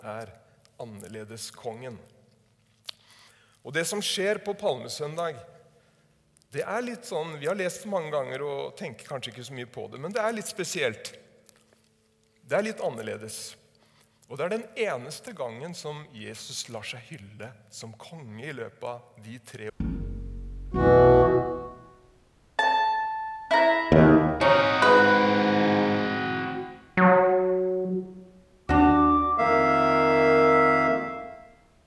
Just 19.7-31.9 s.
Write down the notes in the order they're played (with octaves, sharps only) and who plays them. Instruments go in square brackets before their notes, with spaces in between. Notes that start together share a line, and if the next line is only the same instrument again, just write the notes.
[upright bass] F#1
[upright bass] F1 B1 [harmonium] B2 E3 F#4
[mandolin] A5
E4 A#5
[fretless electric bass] D#2
[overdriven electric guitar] C4 F#4 [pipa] C#4 [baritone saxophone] D#4
[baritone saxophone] G#2 [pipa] B4
[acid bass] F#3
[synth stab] D#2 [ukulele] D4 F#4 [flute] D6
[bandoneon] F2 D#3 A#3 E5 F5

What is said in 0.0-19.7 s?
er annerledeskongen. Og det som skjer på palmesøndag, det er litt sånn Vi har lest det mange ganger og tenker kanskje ikke så mye på det, men det er litt spesielt. Det er litt annerledes. Og det er den eneste gangen som Jesus lar seg hylle som konge i løpet av de tre